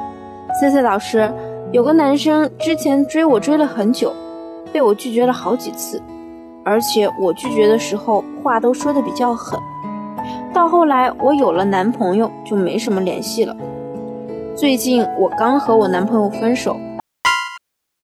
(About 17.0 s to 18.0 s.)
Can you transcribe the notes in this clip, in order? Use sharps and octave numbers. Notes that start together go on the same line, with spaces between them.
B5 C6 F6